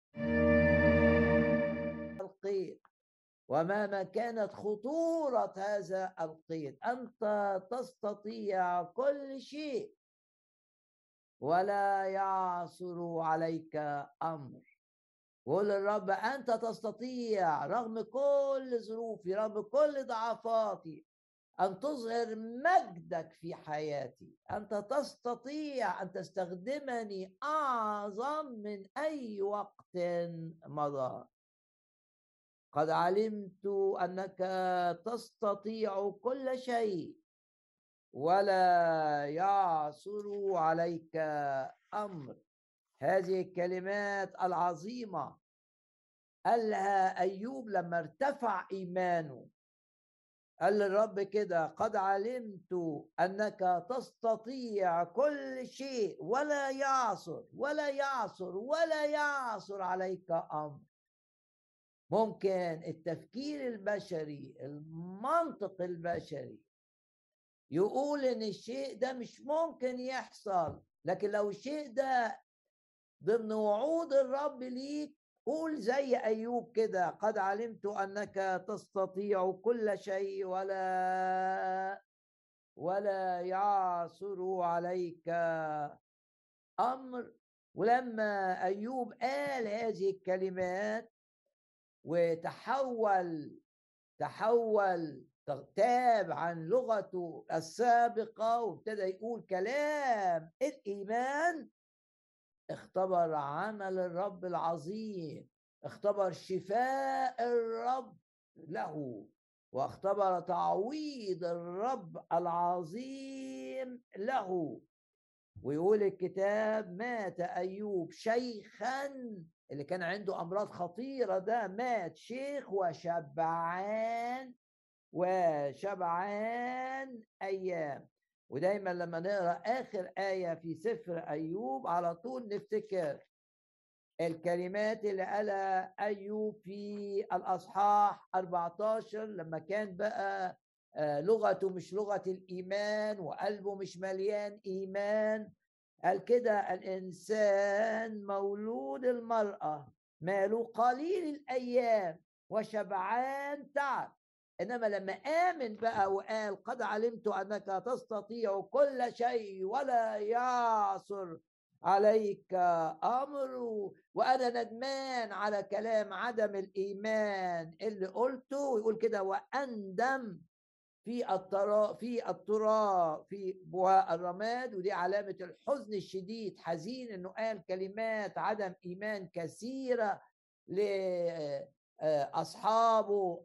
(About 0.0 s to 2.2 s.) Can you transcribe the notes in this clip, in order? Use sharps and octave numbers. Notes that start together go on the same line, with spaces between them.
E2 D#3 A#3 D5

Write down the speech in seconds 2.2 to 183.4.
القيد. ومهما كانت خطورة هذا القيد. أنت تستطيع كل شيء. ولا يعثر عليك أمر. قول للرب أنت تستطيع رغم كل ظروفي رغم كل ضعفاتي أن تظهر مجدك في حياتي. أنت تستطيع أن تستخدمني أعظم من أي وقت مضى. قد علمت أنك تستطيع كل شيء ولا يعثر عليك أمر. هذه الكلمات العظيمة. قالها أيوب لما ارتفع إيمانه. قال للرب كده قد علمت أنك تستطيع كل شيء ولا يعصر ولا يعصر ولا يعصر عليك أمر. ممكن التفكير البشري المنطق البشري يقول إن الشيء ده مش ممكن يحصل لكن لو الشيء ده ضمن وعود الرب ليك قول زي أيوب كده قد علمت أنك تستطيع كل شيء ولا ولا يعثر عليك أمر. ولما أيوب قال هذه الكلمات وتحول تحول تاب عن لغته السابقة وابتدى يقول كلام. الإيمان اختبر عمل الرب العظيم اختبر شفاء الرب له واختبر تعويض الرب العظيم له. ويقول الكتاب مات أيوب شيخا اللي كان عنده أمراض خطيرة ده مات شيخ وشبعان وشبعان أيام. ودايما لما نقرأ آخر آية في سفر أيوب على طول نفتكر الكلمات اللي قالها أيوب في الأصحاح 14 لما كان بقى آه، لغته مش لغة الإيمان وقلبه مش مليان إيمان. قال كده الإنسان مولود المرأة ماله قليل الأيام وشبعان تعب. إنما لما آمن بقى وقال قد علمت أنك تستطيع كل شيء ولا يعصر عليك أمر وأنا ندمان على كلام عدم الإيمان اللي قلته ويقول كده وأندم في الترا في التراب في بواء الرماد ودي علامة الحزن الشديد حزين إنه قال كلمات عدم إيمان كثيرة لاصحابه